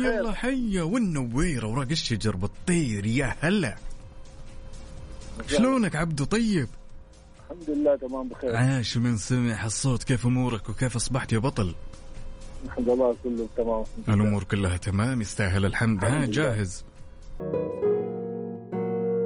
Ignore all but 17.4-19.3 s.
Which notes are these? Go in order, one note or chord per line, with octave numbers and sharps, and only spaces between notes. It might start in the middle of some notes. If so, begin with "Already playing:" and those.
Already playing: D#2 D#3 F#3
B4
A#2 F#3 A#3 G#4
A#2 F#3 A#3